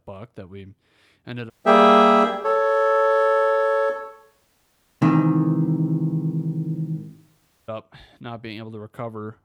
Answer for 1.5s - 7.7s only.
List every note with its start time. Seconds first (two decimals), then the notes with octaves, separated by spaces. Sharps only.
1.66 G3 A#3 G#4 E5 G5
2.44 A4 C#5
5.02 G#2 C3 D#3 E3